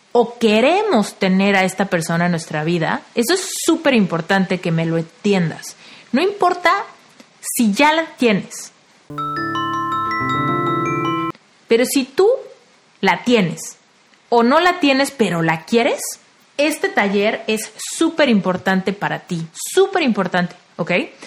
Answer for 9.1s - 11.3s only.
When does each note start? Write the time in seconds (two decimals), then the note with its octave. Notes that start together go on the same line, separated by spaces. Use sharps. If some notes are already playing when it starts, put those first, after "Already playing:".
Already playing: D3
9.18 E6
9.36 A2 A6
9.55 C6
9.74 C6
9.92 A2 E6
10.07 A2 B6
10.20 C3
10.29 D3 E6
10.48 F3 E6
10.67 E3 E6
10.85 D3 D7
11.04 E3 C6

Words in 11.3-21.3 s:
pero si tú la tienes o no la tienes pero la quieres, este taller es súper importante para ti, súper importante, ¿ok?